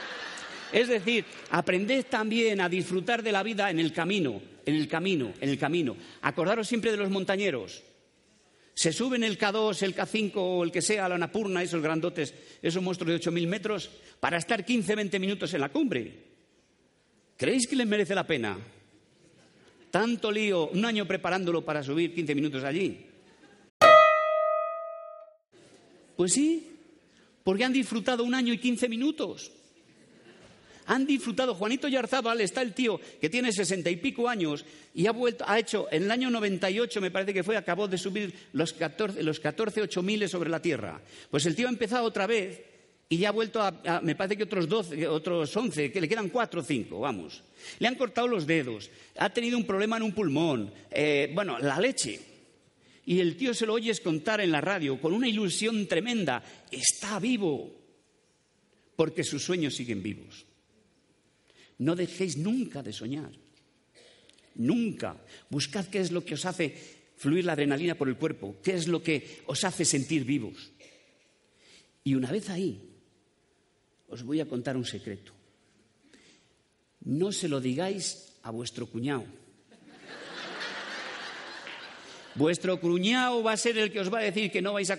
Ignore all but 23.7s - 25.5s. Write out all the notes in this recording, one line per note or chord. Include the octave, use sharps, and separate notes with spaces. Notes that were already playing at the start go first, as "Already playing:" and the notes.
D#5 E5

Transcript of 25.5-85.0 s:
Pues sí, porque han disfrutado un año y 15 minutos. Han disfrutado. Juanito Yarzábal está el tío que tiene sesenta y pico años y ha vuelto, ha hecho, en el año 98 me parece que fue, acabó de subir los 14, los 14 miles sobre la Tierra. Pues el tío ha empezado otra vez y ya ha vuelto a, me parece que otros 12, otros 11, que le quedan 4 o 5, vamos. Le han cortado los dedos, ha tenido un problema en un pulmón, eh, bueno, la leche. Y el tío se lo oyes contar en la radio con una ilusión tremenda. Está vivo, porque sus sueños siguen vivos. No dejéis nunca de soñar. Nunca. Buscad qué es lo que os hace fluir la adrenalina por el cuerpo, qué es lo que os hace sentir vivos. Y una vez ahí, os voy a contar un secreto. No se lo digáis a vuestro cuñado. Vuestro cuñado va a ser el que os va a decir que no vais a